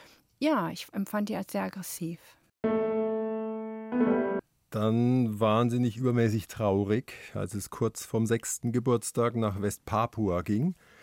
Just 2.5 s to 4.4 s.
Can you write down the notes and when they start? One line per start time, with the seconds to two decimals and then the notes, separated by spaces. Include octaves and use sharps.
2.64 A3
3.92 B3
4.00 A3
4.07 G3